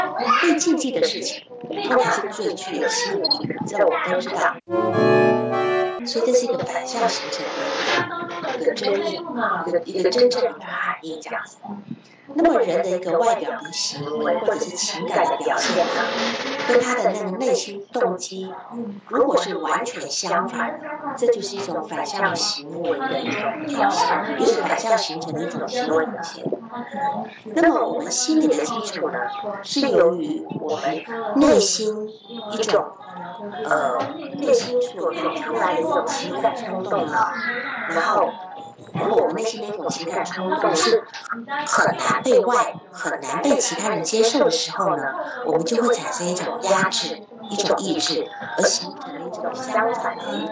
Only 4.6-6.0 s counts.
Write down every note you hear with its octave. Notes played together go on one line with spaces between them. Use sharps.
A2 F#3 F4
B2 D3 A3 D5 G#5
F#4 D5 E5 G5